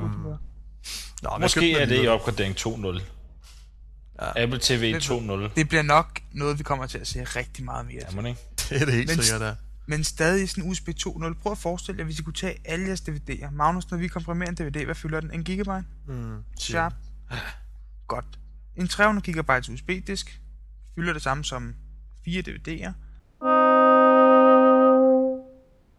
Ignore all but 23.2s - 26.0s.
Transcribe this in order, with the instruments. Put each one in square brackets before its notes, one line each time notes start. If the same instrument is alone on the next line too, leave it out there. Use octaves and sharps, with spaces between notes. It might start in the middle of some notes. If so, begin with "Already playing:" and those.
[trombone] C4 [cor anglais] D#4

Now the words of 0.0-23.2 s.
kunne den godt. Nå, men jeg Måske er det i opgradering 2.0. Ja. Apple TV Det- 2.0. Det bliver nok noget, vi kommer til at se rigtig meget mere Ja, må ikke? Det er det helt Men- sikkert, der. Men stadig sådan en USB 2.0. Prøv at forestille jer, hvis I kunne tage alle jeres DVD'er. Magnus, når vi komprimerer en DVD, hvad fylder den? En gigabyte? Mm, Sharp? Godt. En 300 GB USB-disk fylder det samme som fire DVD'er.